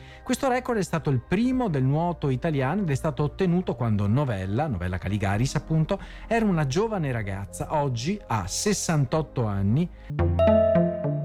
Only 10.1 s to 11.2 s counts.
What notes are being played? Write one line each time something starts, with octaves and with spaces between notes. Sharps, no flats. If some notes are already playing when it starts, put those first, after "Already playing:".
Already playing: D3
F2
E5
A3 D#5
F3
D3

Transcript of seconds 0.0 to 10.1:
Questo record è stato il primo del nuoto italiano ed è stato ottenuto quando Novella, Novella Caligaris appunto, era una giovane ragazza, oggi ha 68 anni